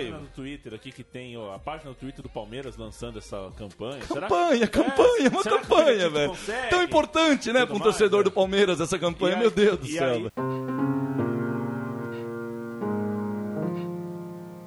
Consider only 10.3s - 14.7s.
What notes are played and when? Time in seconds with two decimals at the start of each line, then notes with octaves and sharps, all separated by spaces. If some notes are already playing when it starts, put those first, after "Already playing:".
10.37 C3 C4
10.68 C4
10.78 C#3 C#4
11.18 A#2 A#3
12.81 G#2 G#3
13.56 D#3
13.62 F3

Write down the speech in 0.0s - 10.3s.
página no Twitter aqui que tem ó, a página no Twitter do Palmeiras lançando essa campanha. Será- Campanha, É, campanha, uma campanha, velho. consegue? Tão importante, né, pra um torcedor né? do Palmeiras essa E campanha. aí- Meu Deus do e céu, aí velho.